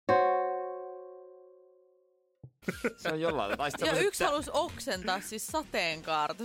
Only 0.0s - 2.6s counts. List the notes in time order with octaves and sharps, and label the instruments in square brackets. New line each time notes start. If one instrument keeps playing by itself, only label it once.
[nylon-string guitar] F#4 [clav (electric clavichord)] C5 C#5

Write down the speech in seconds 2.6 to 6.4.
Se on jollain tai Ja yksi tä- halusi oksentaa siis sateenkaarta.